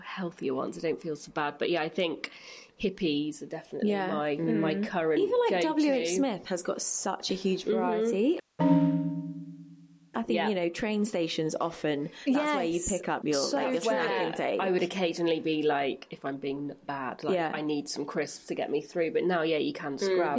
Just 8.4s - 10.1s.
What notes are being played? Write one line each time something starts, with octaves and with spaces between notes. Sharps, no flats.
E3 F3 C#4 D4